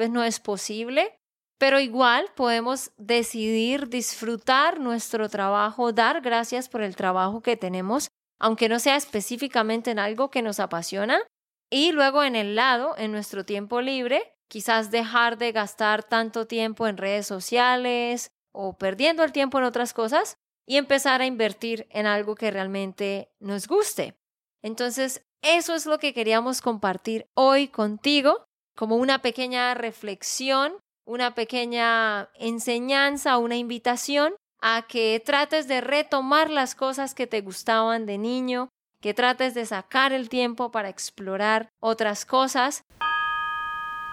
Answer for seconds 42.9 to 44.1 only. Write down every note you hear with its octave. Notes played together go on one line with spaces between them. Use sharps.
A#5 D#6 G#6 D#7 G7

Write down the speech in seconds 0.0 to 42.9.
vez no es posible, pero igual podemos decidir disfrutar nuestro trabajo, dar gracias por el trabajo que tenemos, aunque no sea específicamente en algo que nos apasiona, y luego en el lado, en nuestro tiempo libre, quizás dejar de gastar tanto tiempo en redes sociales o perdiendo el tiempo en otras cosas y empezar a invertir en algo que realmente nos guste. Entonces, eso es lo que queríamos compartir hoy contigo, como una pequeña reflexión, una pequeña enseñanza, una invitación a que trates de retomar las cosas que te gustaban de niño, que trates de sacar el tiempo para explorar otras cosas